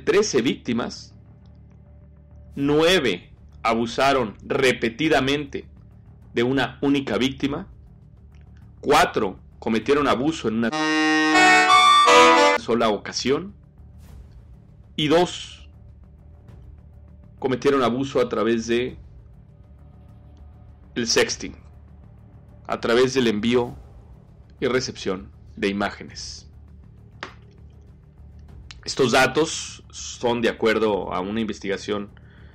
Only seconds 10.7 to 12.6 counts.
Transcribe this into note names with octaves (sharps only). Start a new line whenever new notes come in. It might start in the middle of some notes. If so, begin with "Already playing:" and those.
D#3
A3 F#4
C#6 D6
B3 D4 E4
D4